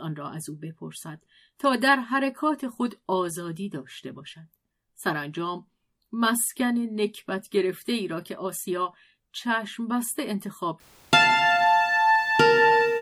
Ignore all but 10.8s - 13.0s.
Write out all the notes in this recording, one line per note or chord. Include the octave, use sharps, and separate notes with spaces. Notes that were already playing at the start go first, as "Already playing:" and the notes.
F5 A5
A#4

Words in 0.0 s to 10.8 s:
آن را از او بپرسد تا در حرکات خود آزادی داشته باشد. سرانجام مسکن نکبت گرفته ای را که آسیا چشم بسته انتخاب